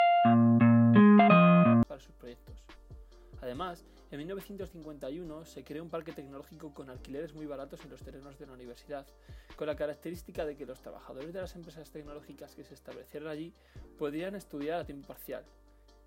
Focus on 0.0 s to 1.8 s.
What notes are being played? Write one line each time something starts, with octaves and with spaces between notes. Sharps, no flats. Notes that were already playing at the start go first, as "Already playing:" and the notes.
Already playing: F5
A#2
A#2
G#3
F5
F3 D#5
A#2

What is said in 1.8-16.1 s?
para sus proyectos. Además, en 1951 se creó un parque tecnológico con alquileres muy baratos en los terrenos de la universidad, con la característica de que los trabajadores de las empresas tecnológicas que se establecieron allí podrían estudiar a tiempo parcial.